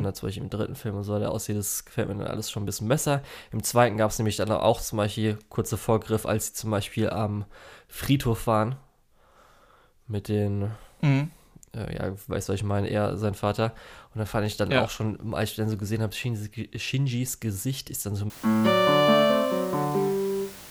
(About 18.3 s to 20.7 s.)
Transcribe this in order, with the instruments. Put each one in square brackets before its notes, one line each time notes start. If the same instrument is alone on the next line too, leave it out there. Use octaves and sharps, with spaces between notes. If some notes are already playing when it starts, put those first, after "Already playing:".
[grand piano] A2
[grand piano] F#3 [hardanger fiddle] D5
[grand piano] D3
A3
C4
F#3
D3
G3